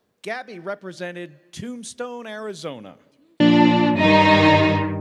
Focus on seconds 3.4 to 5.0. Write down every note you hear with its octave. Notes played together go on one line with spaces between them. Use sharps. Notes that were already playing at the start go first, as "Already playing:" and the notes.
Already playing: A#2 F3 D4
G2 D#3 G3 D#4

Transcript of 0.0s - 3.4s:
Gabby represented Tombstone, Arizona.